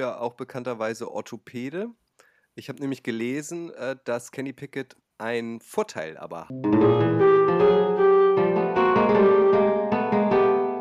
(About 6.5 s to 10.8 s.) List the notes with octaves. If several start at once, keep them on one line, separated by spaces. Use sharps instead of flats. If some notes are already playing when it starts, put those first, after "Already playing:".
Already playing: C3
G#2
A2
A#2 G#4
E3
G4
F3
F#3 G#4
G4
F3 G3
A3 B3
A#3 C4 F#4
G#3 A#3
G#3
G3 A3 G4
G#3 A#3
A3 B3
G#3 A#3
A3 B3 G4